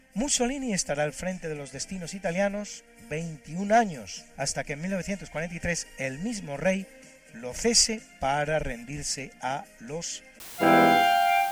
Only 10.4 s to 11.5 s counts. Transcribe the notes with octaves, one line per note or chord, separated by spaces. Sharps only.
G#2 E3 G3 B3 E4 F5 G5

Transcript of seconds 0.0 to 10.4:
Mussolini estará al frente de los destinos italianos 21 años, hasta que en 1943 el mismo rey lo cese para rendirse a los